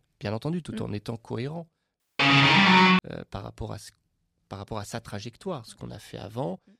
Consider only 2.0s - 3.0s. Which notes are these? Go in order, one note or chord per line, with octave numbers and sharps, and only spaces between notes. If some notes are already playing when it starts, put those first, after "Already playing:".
C#3
C#3
D#3
G3
F#3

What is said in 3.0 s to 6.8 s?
par rapport à ce par rapport à sa trajectoire, ce qu'on a fait avant, mm.